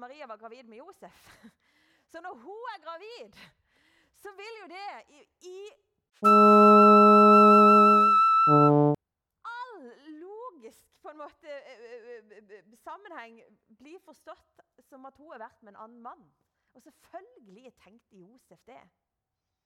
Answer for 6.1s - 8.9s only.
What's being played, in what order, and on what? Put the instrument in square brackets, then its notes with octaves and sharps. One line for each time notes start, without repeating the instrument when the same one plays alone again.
[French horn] G#3 [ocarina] E6
[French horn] D3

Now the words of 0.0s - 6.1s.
Maria var gravid med Josef. Så når hun er gravid, så vil jo det i, i